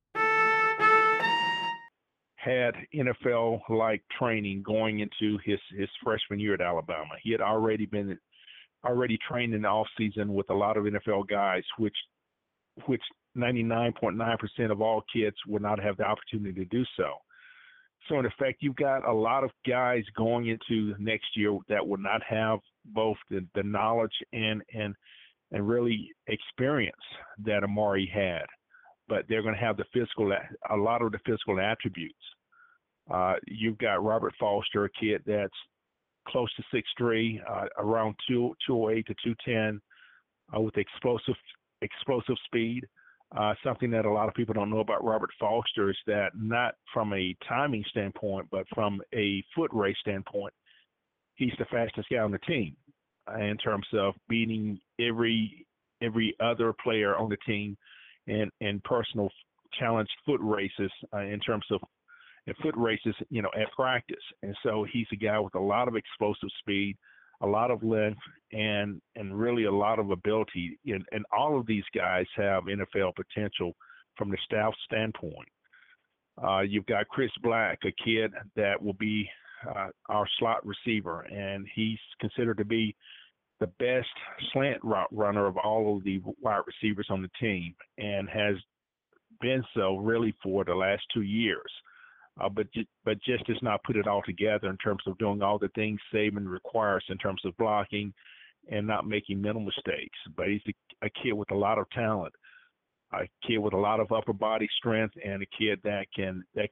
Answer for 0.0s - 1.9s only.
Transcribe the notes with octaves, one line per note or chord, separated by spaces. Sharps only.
A4
A4
A#5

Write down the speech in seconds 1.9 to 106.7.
had NFL like training going into his his freshman year at Alabama. He had already been already trained in the off season with a lot of NFL guys, which which 99.9% of all kids would not have the opportunity to do so. So in effect, you've got a lot of guys going into next year that will not have both the, the knowledge and and and really experience that Amari had, but they're going to have the physical a lot of the physical attributes. Uh, you've got Robert Foster, a kid that's close to six three, uh, around two two oh eight to two ten, uh, with explosive explosive speed. Uh, something that a lot of people don't know about Robert Foster is that not from a timing standpoint, but from a foot race standpoint, he's the fastest guy on the team uh, in terms of beating every every other player on the team in in personal challenge foot races uh, in terms of and foot races, you know, at practice. And so he's a guy with a lot of explosive speed, a lot of length, and and really a lot of ability. And, and all of these guys have NFL potential from the staff standpoint. Uh, you've got Chris Black, a kid that will be uh, our slot receiver, and he's considered to be the best slant route runner of all of the wide receivers on the team, and has been so really for the last two years uh, but but just does not put it all together in terms of doing all the things Saban requires in terms of blocking and not making mental mistakes. But he's a, a kid with a lot of talent, a kid with a lot of upper body strength, and a kid that can that